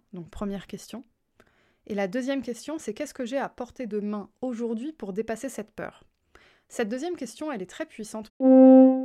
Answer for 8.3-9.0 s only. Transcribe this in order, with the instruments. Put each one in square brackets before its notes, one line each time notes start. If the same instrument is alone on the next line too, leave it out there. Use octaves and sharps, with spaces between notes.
[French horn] C4